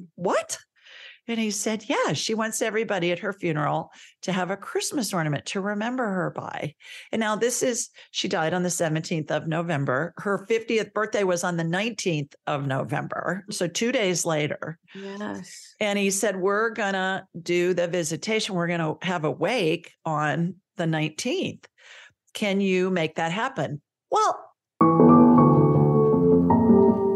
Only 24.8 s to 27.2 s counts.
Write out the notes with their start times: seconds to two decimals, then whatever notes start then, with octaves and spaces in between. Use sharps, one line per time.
24.81 E3 C#6
25.00 G1
25.09 D6
25.19 E3
25.37 D2 C#6
25.56 D2
25.75 D2
25.94 A3
26.12 F2
26.32 F2
26.50 A#1 A#5
26.69 G3
26.88 G3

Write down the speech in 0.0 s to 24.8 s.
what and he said, Yeah, she wants everybody at her funeral to have a Christmas ornament to remember her by. And now this is, she died on the 17th of November. Her 50th birthday was on the 19th of November. So two days later. Yes. And he said, We're going to do the visitation. We're going to have a wake on the 19th. Can you make that happen? Well,